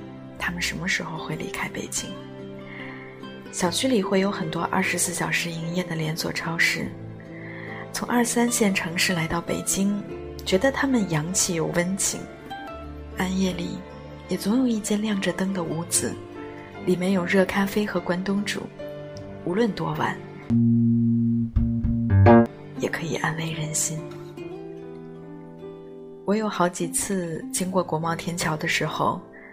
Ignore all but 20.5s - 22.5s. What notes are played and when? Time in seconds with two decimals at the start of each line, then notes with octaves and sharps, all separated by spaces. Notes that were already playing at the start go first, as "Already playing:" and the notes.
Already playing: A#2
21.56 A#2
21.84 A#2
22.09 G2
22.26 A#2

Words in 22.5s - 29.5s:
也可以安慰人心。我有好几次经过国贸天桥的时候，